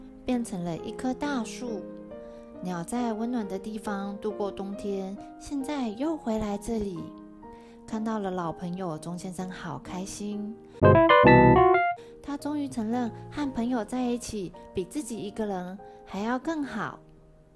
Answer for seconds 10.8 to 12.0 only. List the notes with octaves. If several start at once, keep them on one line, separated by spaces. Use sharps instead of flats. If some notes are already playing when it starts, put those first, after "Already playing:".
G1 B2 G#3 C5
E4
B4 D5 C6
C2 B2 E3 A5 B6
F4 F#4
F5